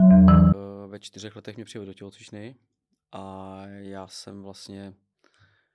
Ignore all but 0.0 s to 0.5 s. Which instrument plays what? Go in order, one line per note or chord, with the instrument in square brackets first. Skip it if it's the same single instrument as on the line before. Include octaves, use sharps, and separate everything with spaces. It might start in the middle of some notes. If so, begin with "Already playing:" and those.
Already playing: [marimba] F#3
E2
E3